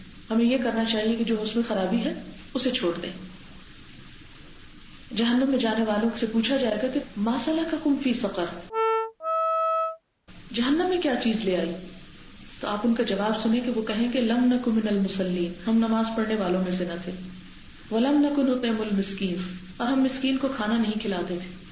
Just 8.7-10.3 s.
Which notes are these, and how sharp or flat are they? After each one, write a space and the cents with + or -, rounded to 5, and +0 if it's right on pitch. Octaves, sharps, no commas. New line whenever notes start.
A4 +25
E5 -30